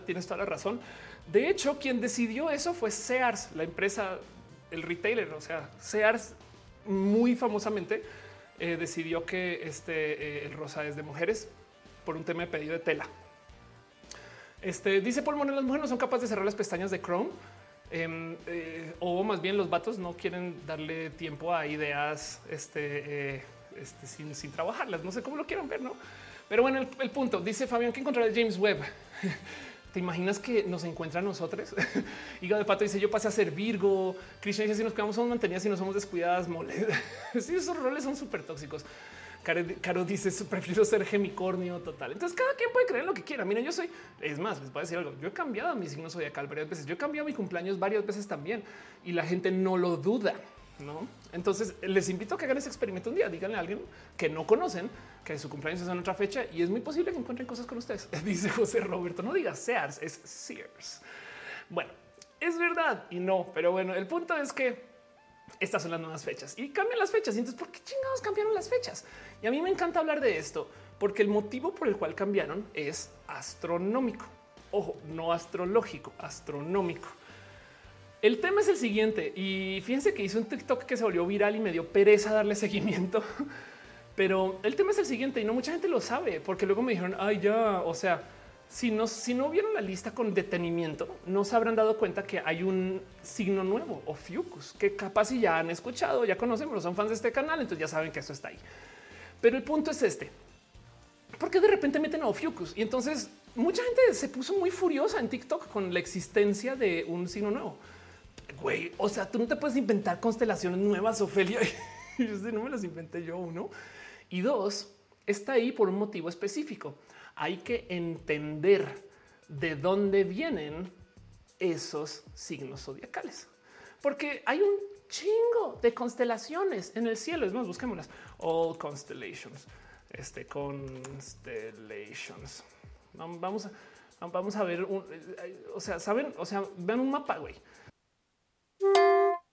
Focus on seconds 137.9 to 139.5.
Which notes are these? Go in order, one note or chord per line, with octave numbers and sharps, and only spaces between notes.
G4
F4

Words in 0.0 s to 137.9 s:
Tienes toda la razón. De hecho, quien decidió eso fue Sears, la empresa, el retailer. O sea, Sears muy famosamente eh, decidió que este eh, el rosa es de mujeres por un tema de pedido de tela. Este dice Paul Monel, las mujeres no son capaces de cerrar las pestañas de Chrome. Em, eh, o más bien los vatos no quieren darle tiempo a ideas este, este, sin, sin, trabajarlas. No sé cómo lo quieran ver, no? Pero bueno, el, punto dice Fabián que encontrar James Webb. ¿Te imaginas que nos encuentra nosotros? Higa de pato dice yo pasé a ser Virgo. Krishna dice si nos quedamos somos mantenidas y no somos descuidadas, mole. sí, esos roles son súper tóxicos. Caro, dice prefiero ser gemicornio total. Entonces cada quien puede creer lo que quiera. Mira, yo soy, es más, les voy a decir algo. Yo he cambiado mi signo zodiacal varias veces. Yo he cambiado mi cumpleaños varias veces también y la gente no lo duda. No, entonces les invito a que hagan ese experimento un día. Díganle a alguien que no conocen que su cumpleaños es en otra fecha y es muy posible que encuentren cosas con ustedes. Dice José Roberto. No digas Sears, es Sears. Bueno, es verdad y no, pero bueno, el punto es que estas son las nuevas fechas y cambian las fechas. Y entonces, ¿por qué chingados cambiaron las fechas? Y a mí me encanta hablar de esto porque el motivo por el cual cambiaron es astronómico. Ojo, no astrológico, astronómico. El tema es el siguiente y fíjense que hice un TikTok que se volvió viral y me dio pereza darle seguimiento. Pero el tema es el siguiente y no mucha gente lo sabe porque luego me dijeron, ay, ya, o sea, si no, si no vieron la lista con detenimiento, no se habrán dado cuenta que hay un signo nuevo o Fiucus que capaz si ya han escuchado, ya conocen, pero son fans de este canal, entonces ya saben que eso está ahí. Pero el punto es este. Porque de repente meten a Ophiuchus y entonces mucha gente se puso muy furiosa en TikTok con la existencia de un signo nuevo. Güey, o sea, tú no te puedes inventar constelaciones nuevas, Ofelia. no me las inventé yo, uno. Y dos, está ahí por un motivo específico hay que entender de dónde vienen esos signos zodiacales, porque hay un chingo de constelaciones en el cielo. Es más, busquémoslas. All constellations, este constellations. Vamos a, vamos a ver. o sea, saben, o sea, vean un mapa, güey.